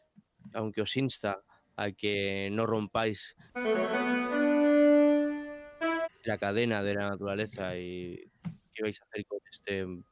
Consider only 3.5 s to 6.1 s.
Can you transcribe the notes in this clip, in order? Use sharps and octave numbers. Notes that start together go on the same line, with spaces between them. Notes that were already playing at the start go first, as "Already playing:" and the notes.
B3
A3
F#3
A3
B3
D4
E4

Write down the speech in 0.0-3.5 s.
aunque os insta a que no rompáis